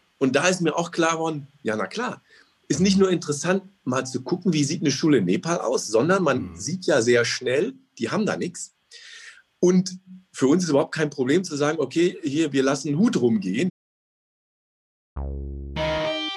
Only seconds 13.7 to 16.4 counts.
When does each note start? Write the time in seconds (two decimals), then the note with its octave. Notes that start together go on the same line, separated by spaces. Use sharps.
15.16 C#2
15.77 D#3 E3 D#5
16.05 D#4 G4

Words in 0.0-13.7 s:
Und da ist mir auch klar geworden, ja, na klar, ist nicht nur interessant, mal zu gucken, wie sieht eine Schule in Nepal aus, sondern man hm. sieht ja sehr schnell, die haben da nichts. Und für uns ist überhaupt kein Problem zu sagen, okay, hier, wir lassen einen Hut rumgehen,